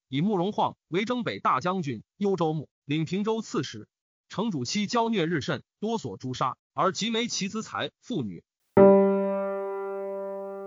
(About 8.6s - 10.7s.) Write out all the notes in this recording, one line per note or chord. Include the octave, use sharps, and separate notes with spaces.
G3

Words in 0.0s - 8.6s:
以慕容晃为征北大将军、幽州牧、领平州刺史。城主妻娇虐日甚，多所诛杀，而及没其资财妇女，